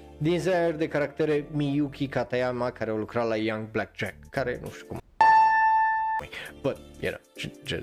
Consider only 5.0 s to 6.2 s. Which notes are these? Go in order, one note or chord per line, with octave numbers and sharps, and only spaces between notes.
A5